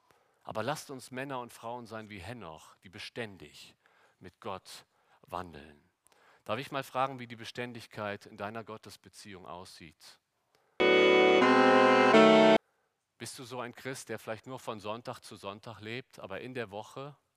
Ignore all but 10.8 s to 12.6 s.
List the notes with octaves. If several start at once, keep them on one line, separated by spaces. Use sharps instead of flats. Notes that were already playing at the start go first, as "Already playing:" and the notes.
Already playing: A2 F#3 B3 D4 F#4
B2 G#3 C4
D#3 F#3 A3